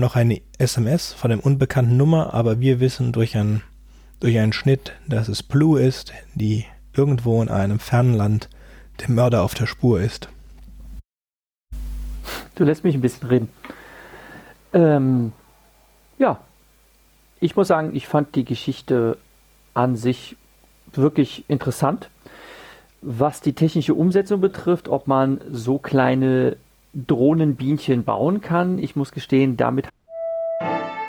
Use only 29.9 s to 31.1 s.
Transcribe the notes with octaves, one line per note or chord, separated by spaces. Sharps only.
E5
F3 C4 D4 A4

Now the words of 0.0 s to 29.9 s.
noch eine SMS von einer unbekannten Nummer, aber wir wissen durch, ein, durch einen Schnitt, dass es Blue ist, die irgendwo in einem fernen Land dem Mörder auf der Spur ist. Du lässt mich ein bisschen reden. Ähm, ja, ich muss sagen, ich fand die Geschichte an sich wirklich interessant. Was die technische Umsetzung betrifft, ob man so kleine Drohnenbienchen bauen kann. Ich muss gestehen, damit